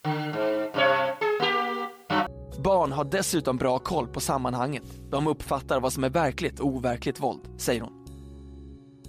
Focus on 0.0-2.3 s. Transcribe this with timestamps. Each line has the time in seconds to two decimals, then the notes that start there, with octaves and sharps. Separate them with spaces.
0.05 D3
0.33 G#2
0.74 G2 C3 C#5
1.21 G#4
1.40 A#3 G4
2.10 F#2 F#3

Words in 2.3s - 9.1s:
Barn har dessutom bra koll på sammanhanget. De uppfattar vad som är verkligt och overkligt våld, säger hon.